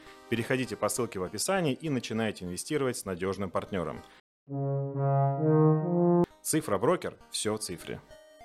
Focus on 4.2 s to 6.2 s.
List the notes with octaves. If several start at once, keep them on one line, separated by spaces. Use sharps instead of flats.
C#3
C#3
D#3
F3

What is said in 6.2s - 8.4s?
Цифра брокер– все в цифре.